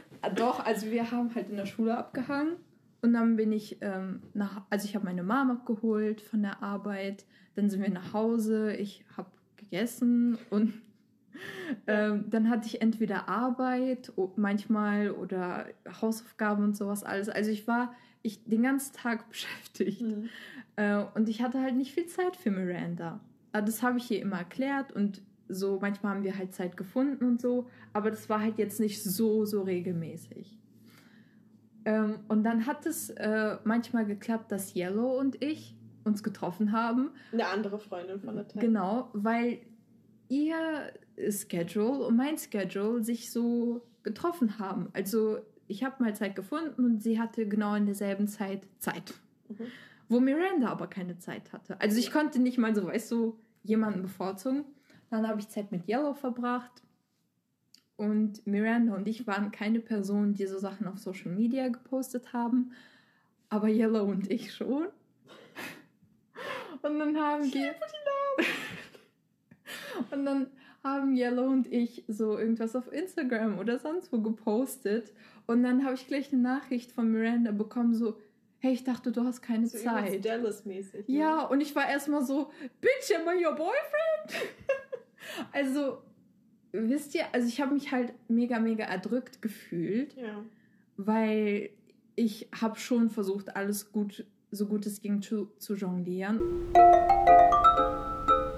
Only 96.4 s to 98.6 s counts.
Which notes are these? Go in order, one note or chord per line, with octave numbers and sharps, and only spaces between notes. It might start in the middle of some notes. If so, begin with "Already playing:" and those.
Already playing: F4 A#4
F4 A#4 F5
E5
G5
D4 A4 C5 F5
E5
D6
E6
D4 A4 C5 E6
D4 A4 C5 E6